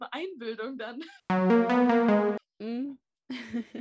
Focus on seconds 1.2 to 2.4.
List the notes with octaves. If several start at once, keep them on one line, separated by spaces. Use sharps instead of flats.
F#3
A#3
B3
A#3
G#3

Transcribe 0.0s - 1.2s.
eine Einbildung dann.